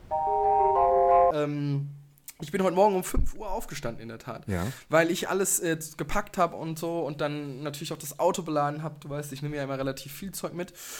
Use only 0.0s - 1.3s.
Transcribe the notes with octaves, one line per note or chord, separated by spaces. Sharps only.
D#5 G5 A#5
G#4
D#5 G5 A#5
G4
C5 F5 G#5 C6
G4
C5 F5 G#5 C6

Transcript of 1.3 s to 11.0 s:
Ähm, ich bin heute Morgen um 5 Uhr aufgestanden, in der Tat. Ja. Weil ich alles äh, gepackt habe und so und dann natürlich auch das Auto beladen habe. Du weißt, ich nehme ja immer relativ viel Zeug mit.